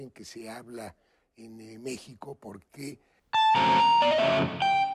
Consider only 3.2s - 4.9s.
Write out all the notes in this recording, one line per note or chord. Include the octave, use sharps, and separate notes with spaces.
A5
F2 C#3 F#3 A3 C4 A#5
D5
D#5
F2 C#3 F#3 A3 C4 E5
G5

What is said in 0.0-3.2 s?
en que se habla en México porque